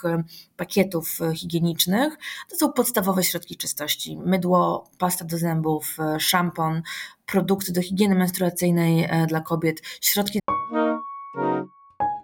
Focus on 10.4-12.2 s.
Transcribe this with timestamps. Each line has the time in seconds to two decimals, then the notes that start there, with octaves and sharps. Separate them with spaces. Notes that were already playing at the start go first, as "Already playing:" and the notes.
10.48 C#6
10.69 A#3 D#4 A#4
11.35 C#3 F#3 B3 D#4 A#4
12.00 G#5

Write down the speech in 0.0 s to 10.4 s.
e, pakietów higienicznych. To są podstawowe środki czystości. Mydło, pasta do zębów, e, szampon, produkty do higieny menstruacyjnej dla kobiet, środki